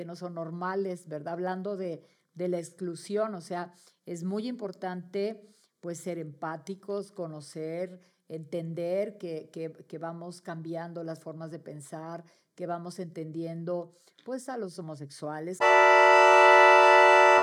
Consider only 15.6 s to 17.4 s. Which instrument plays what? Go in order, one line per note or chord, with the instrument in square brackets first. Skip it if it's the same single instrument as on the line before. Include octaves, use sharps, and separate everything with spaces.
[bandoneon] F#4 A#4 D5 E5 A5 B5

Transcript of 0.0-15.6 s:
no son normales, ¿verdad? Hablando de, de la exclusión, o sea, es muy importante pues ser empáticos, conocer, entender que, que, vamos cambiando las formas de pensar, que vamos entendiendo pues a los homosexuales,